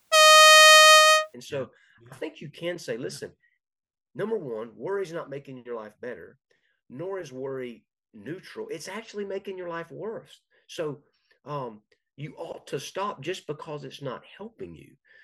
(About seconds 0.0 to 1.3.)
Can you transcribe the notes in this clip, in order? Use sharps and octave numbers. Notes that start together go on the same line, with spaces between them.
D#5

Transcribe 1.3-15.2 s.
And so yeah. Yeah. I think you can say, listen, number one, worry is not making your life better, nor is worry neutral. It's actually making your life worse. So um, you ought to stop just because it's not helping you.